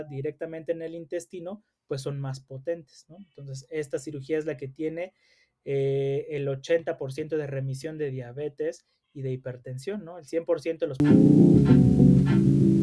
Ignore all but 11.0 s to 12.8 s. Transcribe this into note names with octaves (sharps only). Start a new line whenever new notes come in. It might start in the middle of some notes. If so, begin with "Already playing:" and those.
Already playing: D3
F3 G#3 C4 D#4
D3
F3 G#3 C4 D#4
C#2
C#3 F#3 B3
C#2
C#3 F#3 B3
C#3
E3 G3
C#3
E3 G3